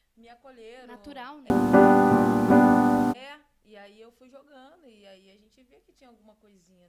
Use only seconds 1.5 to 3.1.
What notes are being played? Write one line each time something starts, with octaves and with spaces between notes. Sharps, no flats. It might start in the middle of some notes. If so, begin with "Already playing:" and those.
Already playing: A#2 G3 B3 D4
G3 B3 D4 G4
A#2
G3 B3 D4 G4